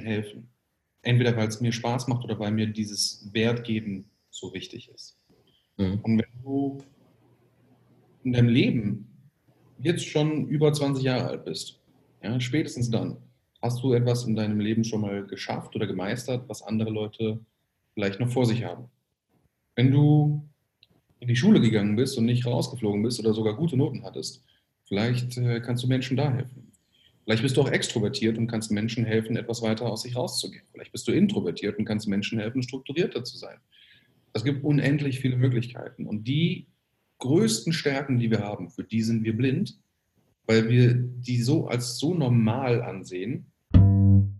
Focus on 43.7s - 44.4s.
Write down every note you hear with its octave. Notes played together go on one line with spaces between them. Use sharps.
G2